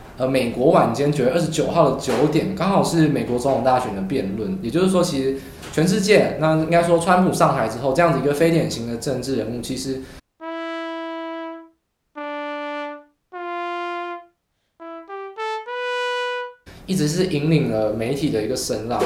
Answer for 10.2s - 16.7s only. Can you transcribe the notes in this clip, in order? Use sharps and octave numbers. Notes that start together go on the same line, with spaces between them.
E4
D4
F4
E4
G4
A4
B4